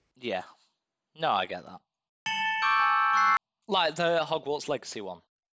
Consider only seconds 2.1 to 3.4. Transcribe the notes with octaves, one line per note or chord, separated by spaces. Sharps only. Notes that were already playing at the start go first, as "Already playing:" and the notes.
A5 A6 C#7 E7 F#7 G7
C#6 D6 E6 G6 D7
G#5
C#6 E6 F#6 A6 C7